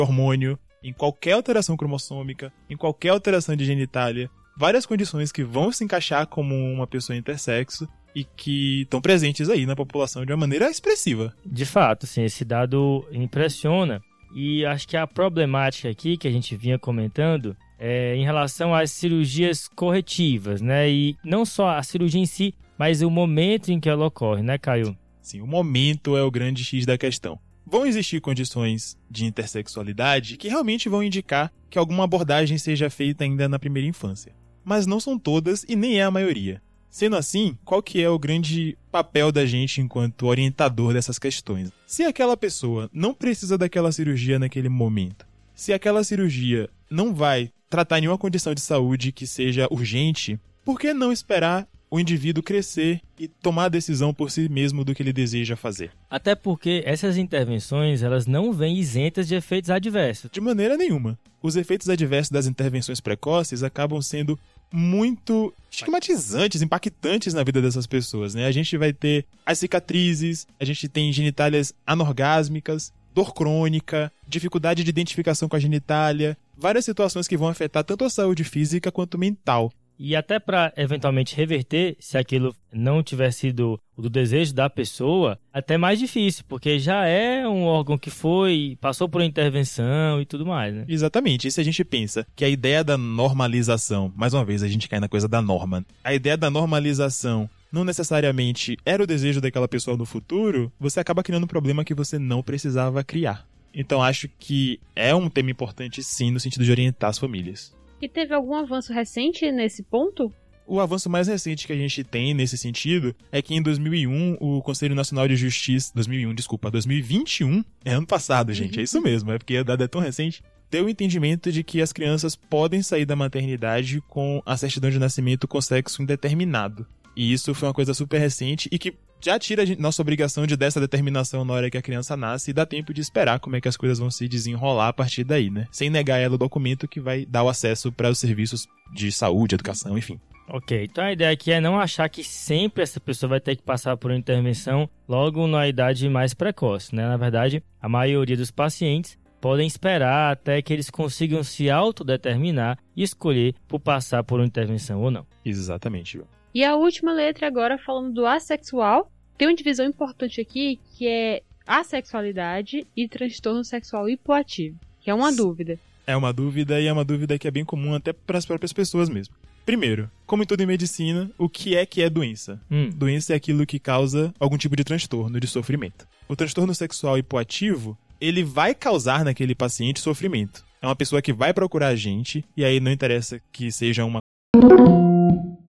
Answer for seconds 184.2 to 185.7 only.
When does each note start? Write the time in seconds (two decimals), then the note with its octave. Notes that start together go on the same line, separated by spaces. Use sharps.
184.54 A#3
184.62 B3
184.70 F#4
184.78 B3
184.86 F3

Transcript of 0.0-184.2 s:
hormônio, em qualquer alteração cromossômica, em qualquer alteração de genitália, várias condições que vão se encaixar como uma pessoa intersexo e que estão presentes aí na população de uma maneira expressiva. De fato, sim, esse dado impressiona. E acho que a problemática aqui que a gente vinha comentando é em relação às cirurgias corretivas, né? E não só a cirurgia em si, mas o momento em que ela ocorre, né, Caio? Sim, o momento é o grande X da questão. Vão existir condições de intersexualidade que realmente vão indicar que alguma abordagem seja feita ainda na primeira infância. Mas não são todas e nem é a maioria. Sendo assim, qual que é o grande papel da gente enquanto orientador dessas questões? Se aquela pessoa não precisa daquela cirurgia naquele momento, se aquela cirurgia não vai tratar nenhuma condição de saúde que seja urgente, por que não esperar o indivíduo crescer e tomar a decisão por si mesmo do que ele deseja fazer. Até porque essas intervenções, elas não vêm isentas de efeitos adversos. De maneira nenhuma. Os efeitos adversos das intervenções precoces acabam sendo muito estigmatizantes, impactantes na vida dessas pessoas, né? A gente vai ter as cicatrizes, a gente tem genitálias anorgásmicas, dor crônica, dificuldade de identificação com a genitália, várias situações que vão afetar tanto a saúde física quanto mental. E até para eventualmente reverter, se aquilo não tiver sido do desejo da pessoa, até mais difícil, porque já é um órgão que foi, passou por intervenção e tudo mais, né? Exatamente. E se a gente pensa que a ideia da normalização, mais uma vez a gente cai na coisa da norma, a ideia da normalização não necessariamente era o desejo daquela pessoa no futuro, você acaba criando um problema que você não precisava criar. Então acho que é um tema importante sim no sentido de orientar as famílias. E teve algum avanço recente nesse ponto? O avanço mais recente que a gente tem nesse sentido é que em 2001 o Conselho Nacional de Justiça, 2001, desculpa, 2021, é ano passado, gente, é isso mesmo, é porque a data é tão recente, deu o entendimento de que as crianças podem sair da maternidade com a certidão de nascimento com sexo indeterminado. E isso foi uma coisa super recente e que já tira a nossa obrigação de dessa determinação na hora que a criança nasce e dá tempo de esperar como é que as coisas vão se desenrolar a partir daí, né? Sem negar ela o documento que vai dar o acesso para os serviços de saúde, educação, enfim. Ok, então a ideia aqui é não achar que sempre essa pessoa vai ter que passar por uma intervenção logo na idade mais precoce, né? Na verdade, a maioria dos pacientes podem esperar até que eles consigam se autodeterminar e escolher por passar por uma intervenção ou não. Exatamente. E a última letra agora falando do assexual, tem uma divisão importante aqui que é assexualidade e transtorno sexual hipoativo, que é uma dúvida. É uma dúvida e é uma dúvida que é bem comum até para as próprias pessoas mesmo. Primeiro, como em tudo em medicina, o que é que é doença? Hum. Doença é aquilo que causa algum tipo de transtorno, de sofrimento. O transtorno sexual hipoativo, ele vai causar naquele paciente sofrimento. É uma pessoa que vai procurar a gente, e aí não interessa que seja uma